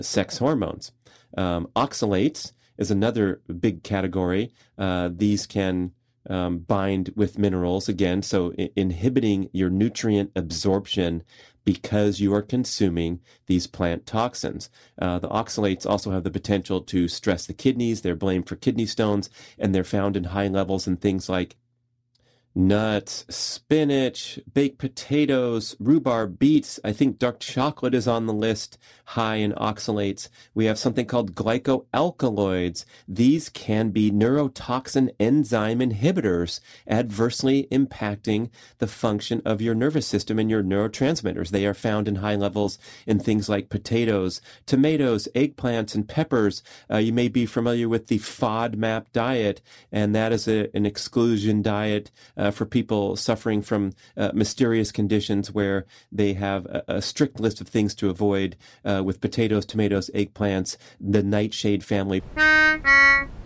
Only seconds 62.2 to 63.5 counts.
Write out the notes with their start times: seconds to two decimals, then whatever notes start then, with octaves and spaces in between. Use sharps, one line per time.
62.38 D#4
62.85 C#4